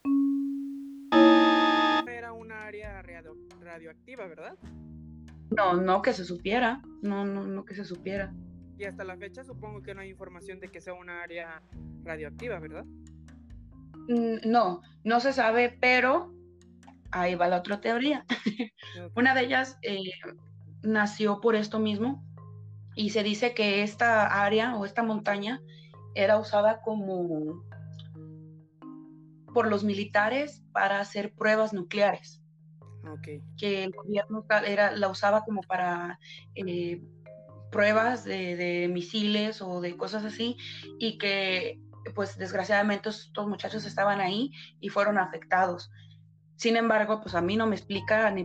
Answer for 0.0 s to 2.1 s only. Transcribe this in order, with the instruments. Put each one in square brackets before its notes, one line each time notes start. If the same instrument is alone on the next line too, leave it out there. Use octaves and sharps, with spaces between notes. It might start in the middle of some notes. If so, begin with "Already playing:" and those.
[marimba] C#4
[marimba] A#3 E4 C#5 [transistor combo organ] D#4 G#5 A5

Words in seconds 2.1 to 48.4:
era una área radioactiva, ¿verdad? No, no que se supiera. No, no, no que se supiera. Y hasta la fecha supongo que no hay información de que sea una área radioactiva, ¿verdad? Mm, no, no se sabe, pero ahí va la otra teoría. una de ellas eh, nació por esto mismo y se dice que esta área o esta montaña era usada como por los militares para hacer pruebas nucleares. Que el gobierno era, la usaba como para eh, pruebas de, misiles o de cosas así y que pues desgraciadamente estos muchachos estaban ahí y fueron afectados. Sin embargo, pues a mí no me explica ni